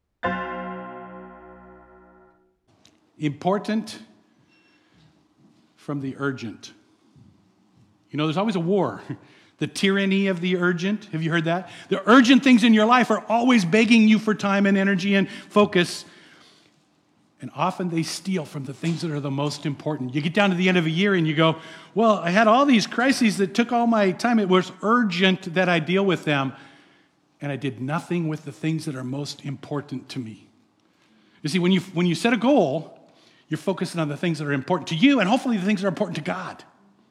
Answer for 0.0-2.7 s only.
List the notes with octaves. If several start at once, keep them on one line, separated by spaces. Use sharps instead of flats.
B1 C5 F5 F#6 A6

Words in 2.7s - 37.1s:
important from the urgent. You know, there's always a war. The tyranny of the urgent. Have you heard that? The urgent things in your life are always begging you for time and energy and focus. And often they steal from the things that are the most important. You get down to the end of a year and you go, Well, I had all these crises that took all my time. It was urgent that I deal with them. And I did nothing with the things that are most important to me. You see, when you, when you set a goal, you're focusing on the things that are important to you and hopefully the things that are important to God.